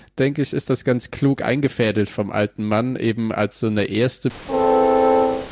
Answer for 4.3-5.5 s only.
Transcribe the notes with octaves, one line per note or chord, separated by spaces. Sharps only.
E2 C4 A4